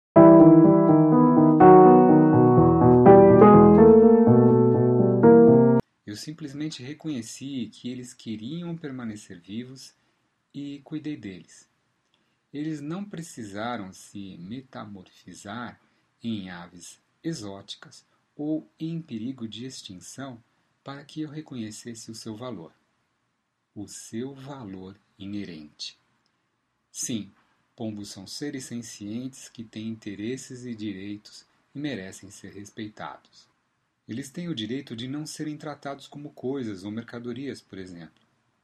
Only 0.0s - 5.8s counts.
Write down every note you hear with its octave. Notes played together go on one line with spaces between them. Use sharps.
E3 G3 E4
D#3
G3
D#3
B3
D#3
D#3 F#3 F#4
B3
D#3
B2
E2
B2
E2 G3 G4
B2
G#3 G#4
E2
A3 A#3 A4
A#3
B2
B2
B2
G3
E3 A#3 A#4
C3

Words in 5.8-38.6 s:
Eu simplesmente reconheci que eles queriam permanecer vivos e cuidei deles. Eles não precisaram se metamorfizar em aves exóticas ou em perigo de extinção para que eu reconhecesse o seu valor. O seu valor inerente. Sim, pombos são seres sencientes que têm interesses e direitos e merecem ser respeitados. Eles têm o direito de não serem tratados como coisas ou mercadorias, por exemplo.